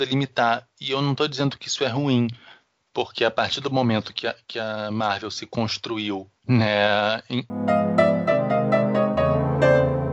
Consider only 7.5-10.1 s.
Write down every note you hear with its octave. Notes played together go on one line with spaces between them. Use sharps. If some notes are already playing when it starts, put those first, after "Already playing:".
Already playing: G#2 F3 G#3 B3
D#5 F5
D5 E5
C3 D#3 G#3 C4 D5 E5
D#5 F5
D5 E5
C#5 D#5
E2 C#3 E3 A3 C4 C#5 D#5
C5 D5